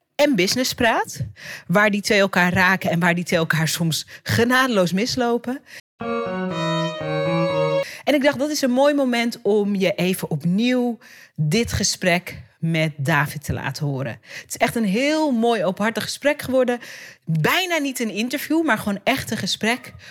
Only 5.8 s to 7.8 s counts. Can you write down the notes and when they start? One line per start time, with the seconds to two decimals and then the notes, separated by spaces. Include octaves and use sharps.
6.01 A#3 C#5
6.26 F#3
6.50 E3 D#5
7.01 D#3 C#5
7.26 E3
7.50 D#3